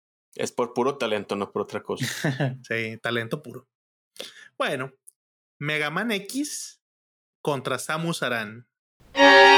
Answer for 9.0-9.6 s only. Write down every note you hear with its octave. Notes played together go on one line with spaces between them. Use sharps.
C#4 G4 A#5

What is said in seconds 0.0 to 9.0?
Es por puro talento, no por otra cosa. sí, talento puro. Bueno, Mega Man X contra Samus Aran.